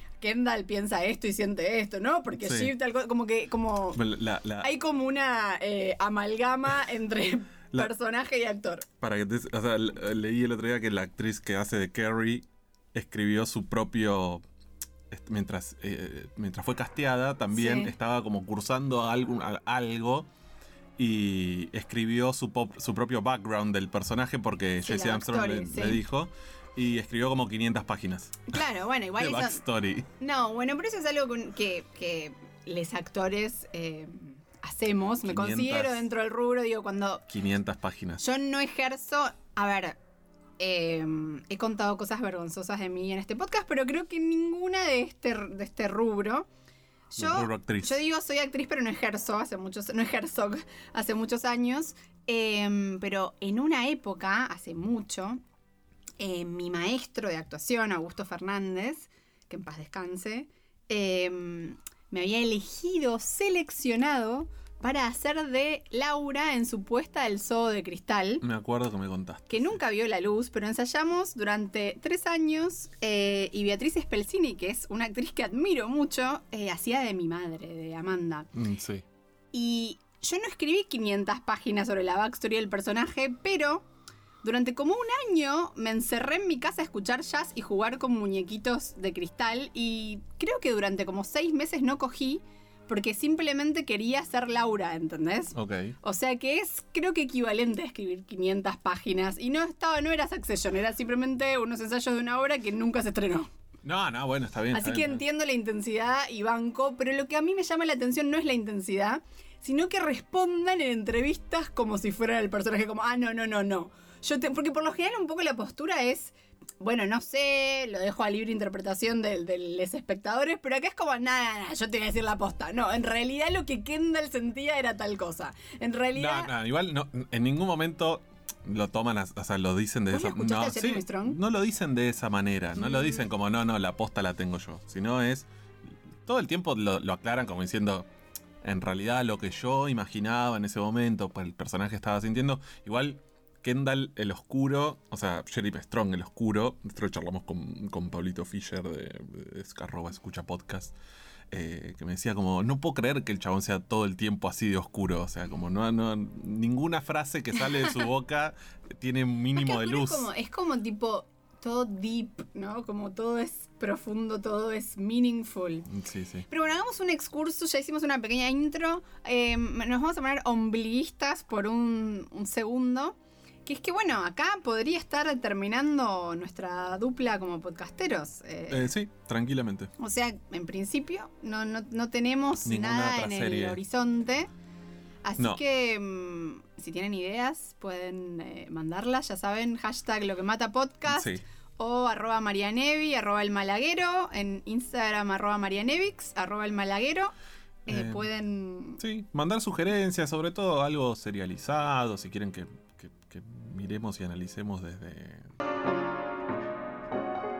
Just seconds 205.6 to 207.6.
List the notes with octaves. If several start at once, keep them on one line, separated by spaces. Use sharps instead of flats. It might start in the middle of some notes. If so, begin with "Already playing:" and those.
Already playing: C#3 F#3 C#4 D4 F4 D5
C#3 F#3 C#4 F4
B2 G#3 C#4 F4
B2 G#3 C#4 F4 F#4 F#5
F#5
G#4